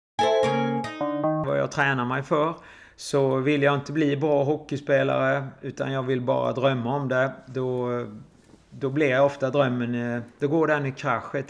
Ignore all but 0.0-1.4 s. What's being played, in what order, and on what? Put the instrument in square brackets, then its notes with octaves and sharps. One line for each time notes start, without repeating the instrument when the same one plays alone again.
[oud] E4 A4 C5 [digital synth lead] G#5
[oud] C#3 A#3 C#4
D#4
[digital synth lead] D3
D#3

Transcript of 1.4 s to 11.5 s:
vad jag tränar mig för. Så vill jag inte bli bra hockeyspelare utan jag vill bara drömma om det. Då, då blir ofta drömmen... Eh, då går den i krasch helt